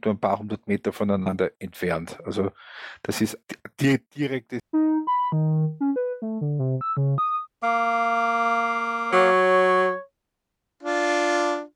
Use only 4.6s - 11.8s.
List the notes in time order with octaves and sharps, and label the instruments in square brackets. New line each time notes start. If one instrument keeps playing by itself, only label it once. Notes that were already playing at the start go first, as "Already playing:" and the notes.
[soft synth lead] D#4
B5
D#3
C#4
B4
A3
D3
C3
E6
C#3
D#6
[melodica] A#3 F5 D6
[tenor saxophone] F#3 [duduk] C#5
[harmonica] D4 F4